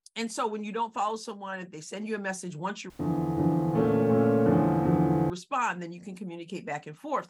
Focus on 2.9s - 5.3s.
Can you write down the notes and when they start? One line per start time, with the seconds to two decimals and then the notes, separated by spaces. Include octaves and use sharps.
2.99 E2 D3 F3
3.37 E2 D3 F3
3.73 A#2 A3 C#4
4.09 A#2 A3 C#4
4.46 E2 D3 F3
4.83 E2 D3 F3